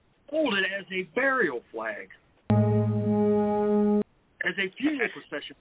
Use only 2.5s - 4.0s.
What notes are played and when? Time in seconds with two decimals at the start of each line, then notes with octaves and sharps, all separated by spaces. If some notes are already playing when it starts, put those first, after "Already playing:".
Already playing: A2 G#3
2.99 G#3